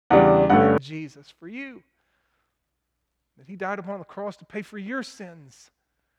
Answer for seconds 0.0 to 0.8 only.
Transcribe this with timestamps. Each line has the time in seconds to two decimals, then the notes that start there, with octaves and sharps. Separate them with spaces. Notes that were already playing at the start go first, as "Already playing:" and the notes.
0.10 E2 C#3 G3 D4 F#5
0.50 G2 D3 A3 C#4 F#5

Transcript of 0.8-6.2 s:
Jesus for you, that he died upon the cross to pay for your sins,